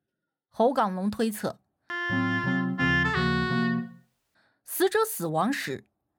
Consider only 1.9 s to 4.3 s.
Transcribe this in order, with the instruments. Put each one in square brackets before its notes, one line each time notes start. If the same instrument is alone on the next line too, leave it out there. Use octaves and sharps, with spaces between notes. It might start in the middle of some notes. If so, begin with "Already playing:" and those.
Already playing: [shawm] F4
[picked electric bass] A2 F#3 C4
C3 F#3 C4
[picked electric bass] D#2 C#3 F3 C4 [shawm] F4
[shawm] A4
[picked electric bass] D#2 C#3 F3 A#3 [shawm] F#4
[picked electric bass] C3 F3 A#3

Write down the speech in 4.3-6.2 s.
死者死亡时